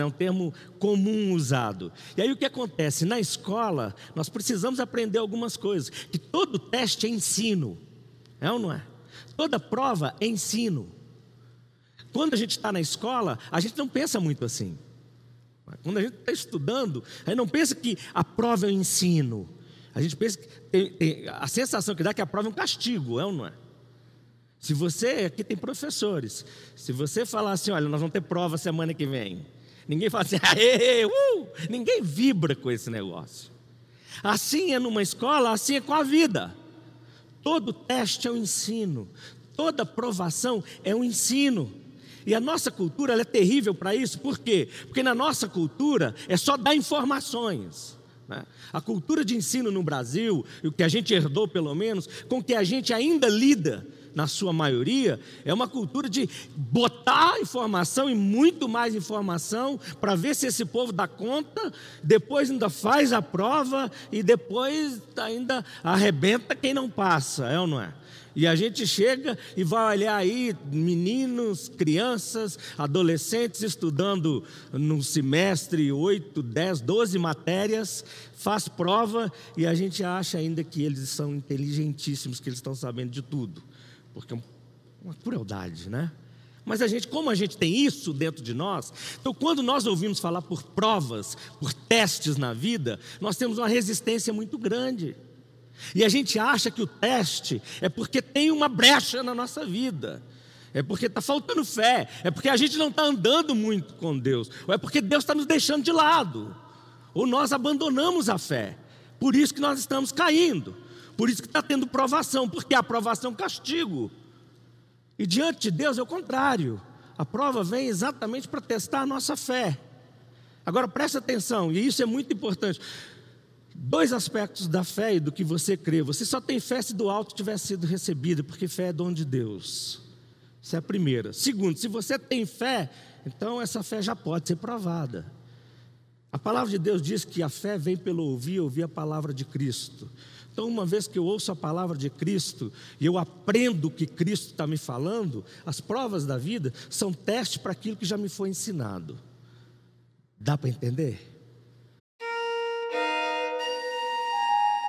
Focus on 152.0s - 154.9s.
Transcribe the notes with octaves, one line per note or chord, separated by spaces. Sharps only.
A#4
D#4 B4 F5
A#5
G#5